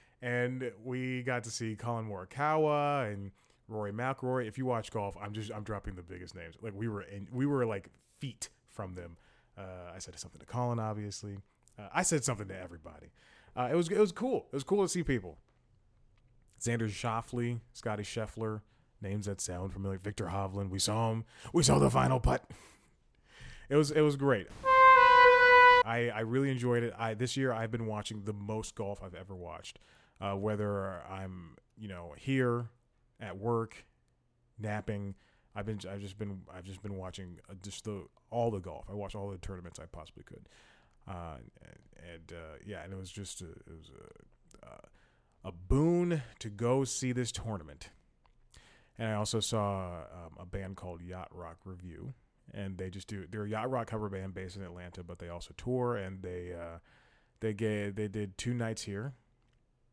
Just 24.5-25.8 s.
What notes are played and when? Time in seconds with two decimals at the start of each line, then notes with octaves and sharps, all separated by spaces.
24.65 C5
24.96 B4
25.26 B4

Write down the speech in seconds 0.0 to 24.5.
and we got to see Collin Morikawa and Rory McIlroy. If you watch golf, I'm just I'm dropping the biggest names. Like we were in, we were like feet from them. Uh, I said something to Collin, obviously. Uh, I said something to everybody. Uh, it was it was cool. It was cool to see people. Xander Schauffele, Scotty Scheffler, names that sound familiar. Viktor Hovland, we saw him. We saw the final putt. It was it was great.